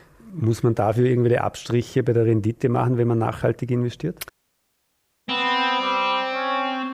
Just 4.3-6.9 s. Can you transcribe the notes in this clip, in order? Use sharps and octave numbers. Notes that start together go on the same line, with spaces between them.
B3 C4
G3
C#4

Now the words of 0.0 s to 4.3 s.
Muss man dafür irgendwelche Abstriche bei der Rendite machen, wenn man nachhaltig investiert?